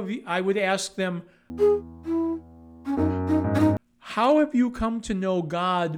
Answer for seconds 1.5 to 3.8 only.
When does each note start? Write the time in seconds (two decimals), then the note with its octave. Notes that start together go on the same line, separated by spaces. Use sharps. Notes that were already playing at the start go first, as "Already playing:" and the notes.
Already playing: E2
1.59 G#4
2.05 E4
2.86 C#4
2.97 F#2 D#4
3.28 D#4
3.44 G#2
3.55 C#4
3.59 D#4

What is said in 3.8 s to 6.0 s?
how have you come to know God